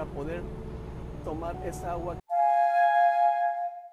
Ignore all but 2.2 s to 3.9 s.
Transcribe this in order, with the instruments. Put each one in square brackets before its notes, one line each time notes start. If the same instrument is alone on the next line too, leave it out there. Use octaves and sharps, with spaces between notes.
[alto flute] F5 [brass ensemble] G#5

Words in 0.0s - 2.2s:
poder tomar esa agua